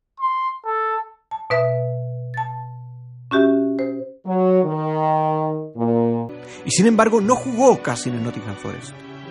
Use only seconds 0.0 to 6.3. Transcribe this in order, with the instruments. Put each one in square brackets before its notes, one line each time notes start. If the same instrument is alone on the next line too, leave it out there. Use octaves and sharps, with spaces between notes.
[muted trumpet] C6
A4
[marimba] A5
B2 B4 E5
A5 A6
C#4 F#4 G4 E5
C5
[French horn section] F#3
D#3
A#2